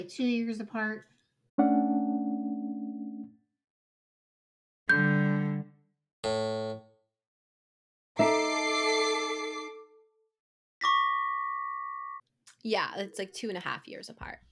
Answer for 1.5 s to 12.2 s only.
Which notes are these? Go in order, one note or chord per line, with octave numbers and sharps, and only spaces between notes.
A3 C#4 D4 F#5
D3 G3 G6
A2
D#4 A4 E5 D6 C7
C#6 D6 A#6 B6